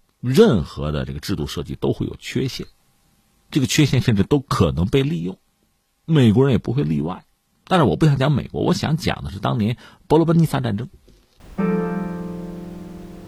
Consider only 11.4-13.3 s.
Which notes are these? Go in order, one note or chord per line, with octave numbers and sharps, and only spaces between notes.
F3 G3 D#4 G4 A4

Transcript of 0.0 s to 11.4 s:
任何的这个制度设计都会有缺陷，这个缺陷甚至都可能被利用，美国人也不会例外。但是我不想讲美国，我想讲的是当年伯罗奔尼撒战争，